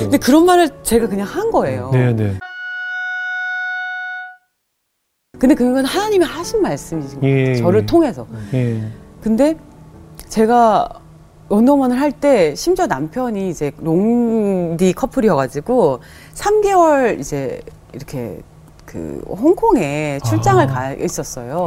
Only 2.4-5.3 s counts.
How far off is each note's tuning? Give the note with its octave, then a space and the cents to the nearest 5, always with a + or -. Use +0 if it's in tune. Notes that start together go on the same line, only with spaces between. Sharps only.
F#5 -15